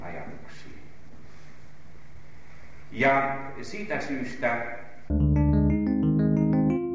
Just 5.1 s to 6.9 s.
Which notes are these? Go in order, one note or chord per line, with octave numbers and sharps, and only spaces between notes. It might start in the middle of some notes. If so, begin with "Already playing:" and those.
Already playing: D2 G#3 D4
D3
D4
G#3
D#4
C4
D#3
G#3
D#4
C4
F4